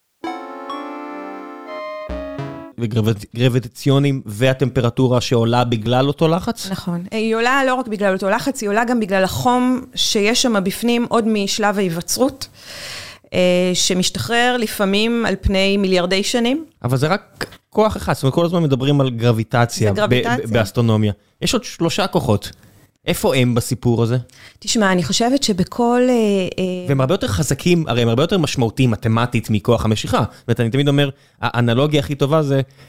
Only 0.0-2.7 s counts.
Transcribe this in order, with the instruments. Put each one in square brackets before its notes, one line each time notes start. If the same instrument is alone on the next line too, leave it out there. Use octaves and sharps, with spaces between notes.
[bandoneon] C4 F4 A4 [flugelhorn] C#4 [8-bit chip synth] E4 F#5
[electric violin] D4 [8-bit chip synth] C#6
[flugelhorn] G3
[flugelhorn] D#5 [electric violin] C6
[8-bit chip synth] B1 [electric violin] C#4 [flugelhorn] D#5
[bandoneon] E2 G2 [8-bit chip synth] C#3 [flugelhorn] E4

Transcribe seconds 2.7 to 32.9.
גרב... גרביטציוניים והטמפרטורה שעולה בגלל אותו לחץ? נכון. היא עולה לא רק בגלל אותו לחץ, היא עולה גם בגלל החום שיש שם בפנים עוד משלב ההיווצרות, אה, שמשתחרר לפעמים על פני מיליארדי שנים. אבל זה רק כוח אחד, זאת אומרת, כל הזמן מדברים על גרביטציה, גרביטציה. באסטרונומיה. יש עוד שלושה כוחות. איפה הם בסיפור הזה? תשמע, אני חושבת שבכל... אה, אה, והם הרבה יותר חזקים, הרי הם הרבה יותר משמעותיים מתמטית מכוח המשיכה. זאת אומרת, אני תמיד אומר, האנלוגיה הכי טובה זה